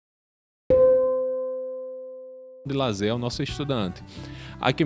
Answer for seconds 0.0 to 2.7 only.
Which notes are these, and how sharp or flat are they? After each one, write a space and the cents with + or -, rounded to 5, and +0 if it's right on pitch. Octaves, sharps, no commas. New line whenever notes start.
C5 -25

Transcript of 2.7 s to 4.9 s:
de lazer ao nosso estudante. Aqui em